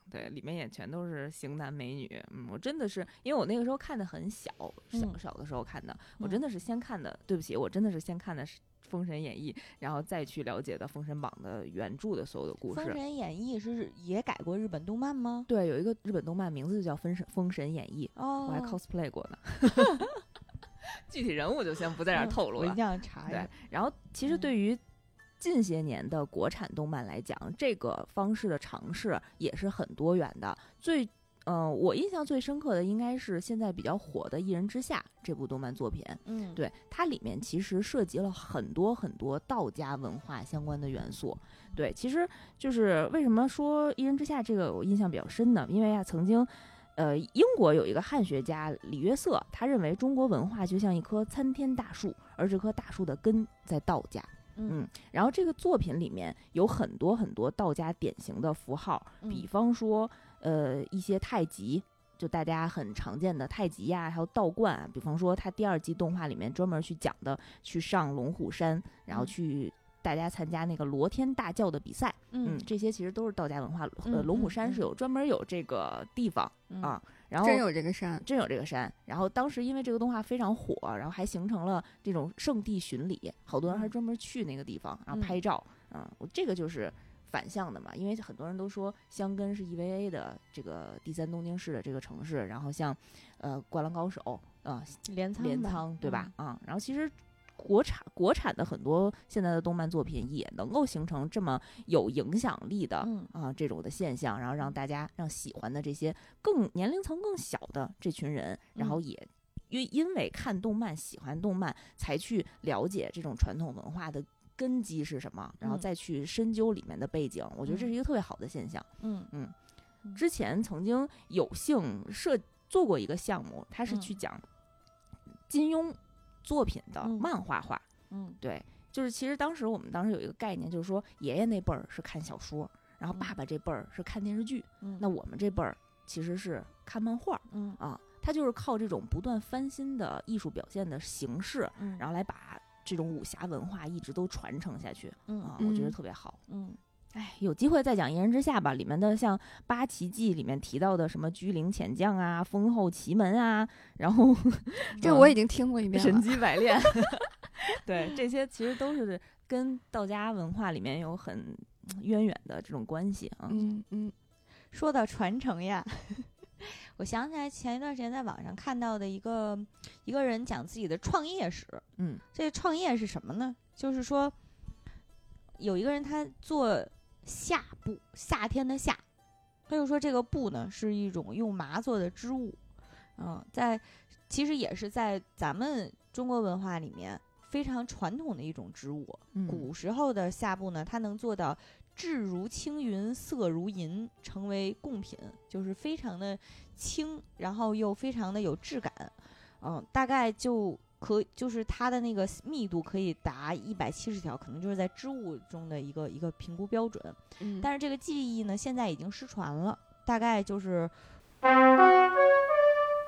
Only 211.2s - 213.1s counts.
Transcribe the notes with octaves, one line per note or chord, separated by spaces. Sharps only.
C4
F#4
C#5
D5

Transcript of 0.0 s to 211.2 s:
对，里面也全都是型男美女。嗯，我真的是，因为我那个时候看的很小，小小的时候看的，我真的是先看的。对不起，我真的是先看的是《封神演义》，然后再去了解的《封神榜》的原著的所有的故事。《封神演义》是也改过日本动漫吗？对，有一个日本动漫名字就叫《封神封神演义》，哦，我还 cosplay 过呢。具体人物就先不在这儿透露了。我一定要查对，然后其实对于近些年的国产动漫来讲，这个方式的尝试也是很多元的。最，嗯，我印象最深刻的应该是现在比较火的《一人之下》这部动漫作品。嗯，对，它里面其实涉及了很多很多道家文化相关的元素。对，其实就是为什么说《一人之下》这个我印象比较深呢？因为啊，曾经。呃，英国有一个汉学家李约瑟，他认为中国文化就像一棵参天大树，而这棵大树的根在道家。嗯，然后这个作品里面有很多很多道家典型的符号，比方说，呃，一些太极，就大家很常见的太极呀，还有道观。比方说，他第二季动画里面专门去讲的，去上龙虎山，然后去。大家参加那个罗天大教的比赛，嗯，这些其实都是道家文化。呃，龙虎山是有专门有这个地方啊，然后真有这个山，真有这个山。然后当时因为这个动画非常火，然后还形成了这种圣地巡礼，好多人还专门去那个地方，然后拍照。嗯，我这个就是 反向的嘛，因为很多人都说香根是 EVA 的这个第三东京市的这个城市，然后像 呃灌篮高手啊，镰仓镰仓对吧？啊，然后其实。国产国产的很多现在的动漫作品也能够形成这么有影响力的啊这种的现象，然后让大家让喜欢的这些更年龄层更小的这群人，然后也因因为看动漫喜欢动漫，才去了解这种传统文化的根基是什么，然后再去深究里面的背景。我觉得这是一个特别好的现象。嗯嗯，之前曾经有幸设做过一个项目，他是去讲金庸。作品的漫画化。嗯，对，就是其实当时我们当时有一个概念，就是说爷爷那辈儿是看小说，然后爸爸这辈儿是看电视剧，那我们这辈儿其实是看漫画。嗯啊，他就是靠这种不断翻新的艺术表现的形式，然后来把这种武侠文化一直都传承下去。嗯啊，我觉得特别好。嗯。哎，有机会再讲《一人之下》吧。里面的像《八奇记》里面提到的什么居灵遣将啊、封后奇门啊，然后这 我已经听过一遍了。神机百炼，对，这些其实都是跟道家文化里面有很渊远的这种关系啊。嗯嗯，说到传承呀，我想起来前一段时间在网上看到的一个一个人讲自己的创业史。嗯，这创业是什么呢？就是说有一个人他做。夏布，夏天的夏，他就说这个布呢是一种用麻做的织物，嗯，在其实也是在咱们中国文化里面非常传统的一种织物。古时候的夏布呢，它能做到质如青云，色如银，成为贡品，就是非常的轻，然后又非常的有质感，嗯，大概就。可就是它的那个密度可以达一百七十条，可能就是在织物中的一个一个评估标准。嗯，但是这个技艺呢，现在已经失传了，大概就是